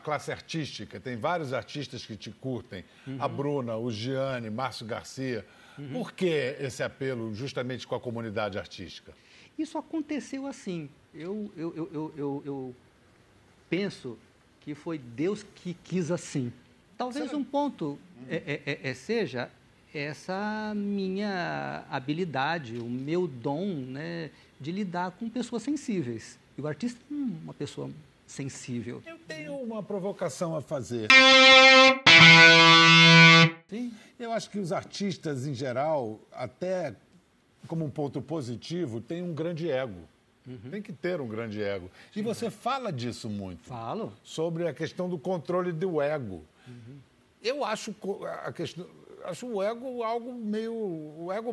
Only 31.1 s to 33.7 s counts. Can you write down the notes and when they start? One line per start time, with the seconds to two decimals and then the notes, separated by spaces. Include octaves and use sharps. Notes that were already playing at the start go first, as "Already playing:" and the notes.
Already playing: C4
32.07 E3
32.21 E3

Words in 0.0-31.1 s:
classe artística, tem vários artistas que te curtem, uhum. a Bruna, o Gianni, Márcio Garcia. Uhum. Por que esse apelo justamente com a comunidade artística? Isso aconteceu assim. Eu, eu, eu, eu, eu penso que foi Deus que quis assim. Talvez um ponto é, é, é, seja essa minha habilidade, o meu dom né, de lidar com pessoas sensíveis. E o artista é uma pessoa sensível. Eu tenho uma provocação a fazer.